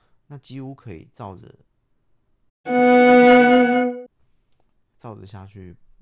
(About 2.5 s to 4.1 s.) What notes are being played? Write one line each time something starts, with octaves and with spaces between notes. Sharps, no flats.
B3 F#5